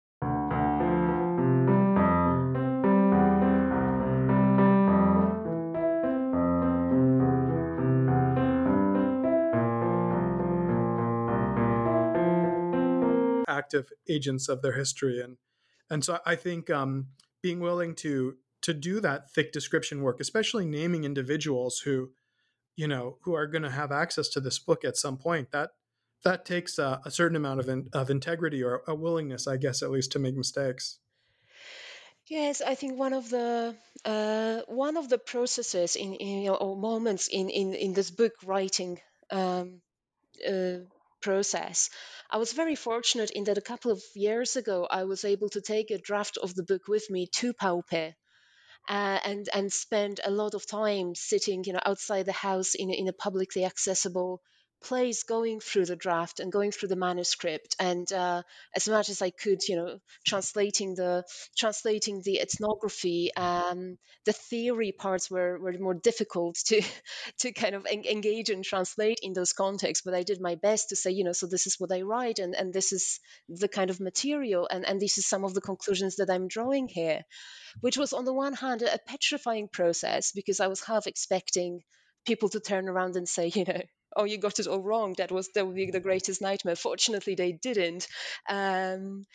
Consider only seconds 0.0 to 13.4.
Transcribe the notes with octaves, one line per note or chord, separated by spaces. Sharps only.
D2
D2
F3
F3
C3
G3
F2
C3
C4
G3
E2
C4
C2
C3
G3
G3
F2
A3
E3
E4
C4
F2
C4
C3
E2
E3
C3
E2
C4
G2
C4
E4
A#2
F3
C2
F3
A#2
A#2
C2
A#2
E4
F3
F3
C4
A#3